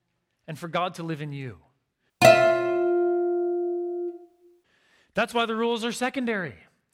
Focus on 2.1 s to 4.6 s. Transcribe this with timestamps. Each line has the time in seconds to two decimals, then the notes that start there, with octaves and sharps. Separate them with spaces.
2.22 F4 E5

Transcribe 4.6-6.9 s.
That's why the rules are secondary.